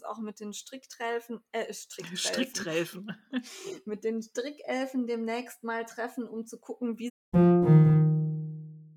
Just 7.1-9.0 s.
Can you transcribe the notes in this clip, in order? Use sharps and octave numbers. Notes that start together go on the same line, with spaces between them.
F3
D#3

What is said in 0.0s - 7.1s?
auch mit den Stricktreffen, äh, Stricktreffen. mit den Strickelfen demnächst mal treffen, um zu gucken, wie